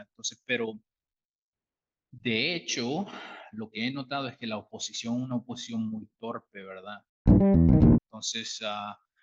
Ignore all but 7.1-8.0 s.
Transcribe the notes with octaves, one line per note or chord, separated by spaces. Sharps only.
A#1 G2 E3
G3
E2
B1 D#3
F1 A#1 D#2 A#3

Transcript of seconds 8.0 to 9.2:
Entonces, uh,